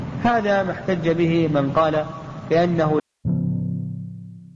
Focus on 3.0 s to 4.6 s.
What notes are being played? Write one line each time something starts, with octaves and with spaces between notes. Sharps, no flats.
A2 C#3 F3 B3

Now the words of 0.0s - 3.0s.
هذا ما احتج به من قال بأنه